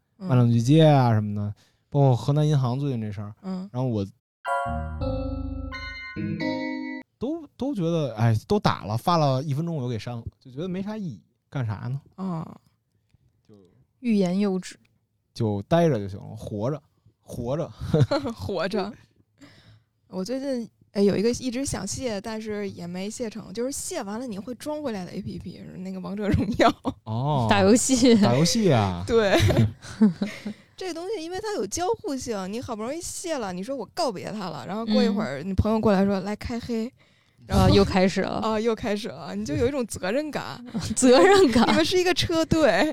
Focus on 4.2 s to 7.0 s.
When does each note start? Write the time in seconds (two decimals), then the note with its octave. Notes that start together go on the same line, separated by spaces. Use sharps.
4.45 C#5 F5 G5 B5 F6 G6
4.66 D#2 A#2
5.00 G#1 D#2 C4 C#4 E6
5.72 C6 F#6 A#6 C7
6.16 G#2 D#3 E3
6.40 C4 D#4 A#5 B6 C#7